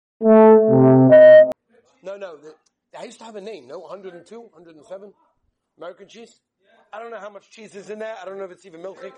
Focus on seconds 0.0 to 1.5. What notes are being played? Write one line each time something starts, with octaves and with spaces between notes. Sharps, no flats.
A3
C3
D#5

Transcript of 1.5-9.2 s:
No, no, the, I used to have a name, no? 102, 107? American cheese? I don't know how much cheese is in there. I don't know if it's even milchik.